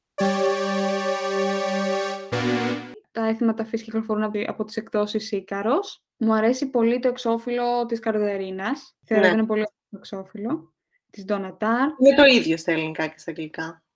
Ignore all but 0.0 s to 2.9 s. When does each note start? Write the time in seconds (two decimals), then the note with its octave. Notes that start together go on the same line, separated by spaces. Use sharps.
0.18 G3 G4 C#5 D5
2.32 A#2 A#3 B3 D4 F#4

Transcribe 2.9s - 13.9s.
Τα έθιμα φύση κυκλοφορούν από τις εκδόσεις Ίκαρος. Μου αρέσει πολύ το εξώφυλλο της Καρδερίνας. Θεωρώ ναι. ότι είναι πολύ ωραίο εξώφυλλο. Της Ντονατάρ. Είναι το ίδιο στα ελληνικά και στα αγγλικά.